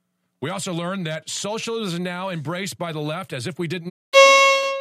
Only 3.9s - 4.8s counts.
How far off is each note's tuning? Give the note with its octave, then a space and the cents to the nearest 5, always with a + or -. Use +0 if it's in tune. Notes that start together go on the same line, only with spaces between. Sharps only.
C#5 -25